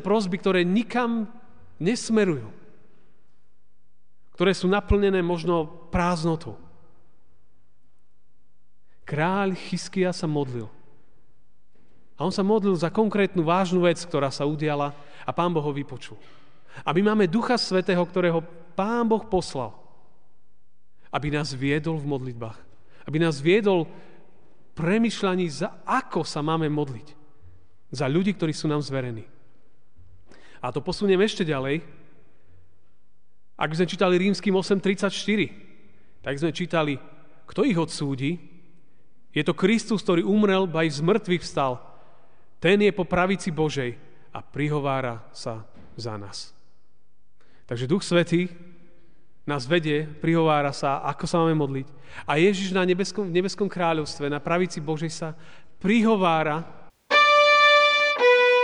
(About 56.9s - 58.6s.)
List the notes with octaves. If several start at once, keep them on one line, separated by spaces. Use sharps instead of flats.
D5
B4